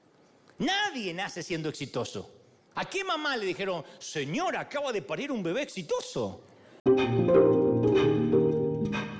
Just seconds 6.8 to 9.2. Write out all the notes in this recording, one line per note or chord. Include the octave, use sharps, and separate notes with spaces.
C4 G4
A#2
F3
C5
D#4 G4 A#4
C4
A#2
D#4 G#4
G4
D#3 G#4
A#3
D#3 G4 A#4
D#4
D#3
G#3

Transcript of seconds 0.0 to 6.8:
Nadie nace siendo exitoso. ¿A qué mamá le dijeron, señora, acaba de parir un bebé exitoso?